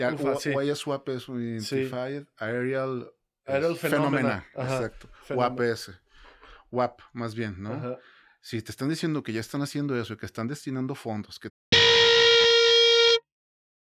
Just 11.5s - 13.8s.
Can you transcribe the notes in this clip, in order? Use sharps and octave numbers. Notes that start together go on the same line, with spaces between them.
A#4 B5